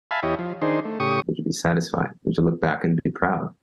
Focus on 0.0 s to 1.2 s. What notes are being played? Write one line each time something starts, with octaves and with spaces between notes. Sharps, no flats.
E5 F5 G#5 A5 B5
E2 E4 G4 C#5 D#5
F3
D#3 D4 D#4 G#4 C5
A3
A2 C#3 G4 C#6 D#6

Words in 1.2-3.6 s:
Would you be satisfied? Would you look back and be proud?